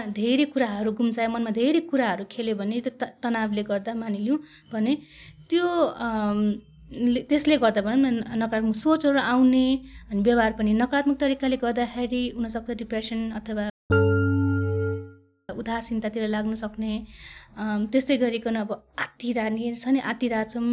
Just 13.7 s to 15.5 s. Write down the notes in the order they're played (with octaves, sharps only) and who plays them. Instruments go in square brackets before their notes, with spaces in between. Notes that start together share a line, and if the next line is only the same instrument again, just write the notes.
[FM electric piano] G2 C#4 A4 F6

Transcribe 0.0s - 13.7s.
धेरै कुराहरू गुम्सायो मनमा धेरै कुराहरू खेल्यो भने त्यो तनावले गर्दा मानिलिउँ भने त्यो त्यसले गर्दा भनौँ न नकारात्मक सोचहरू आउने अनि व्यवहार पनि नकारात्मक तरिकाले गर्दाखेरि हुनसक्छ डिप्रेसन अथवा